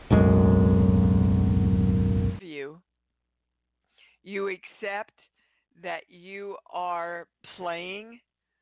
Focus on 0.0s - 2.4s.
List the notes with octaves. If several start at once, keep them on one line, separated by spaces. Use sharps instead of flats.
D1 B1 F#2 G#3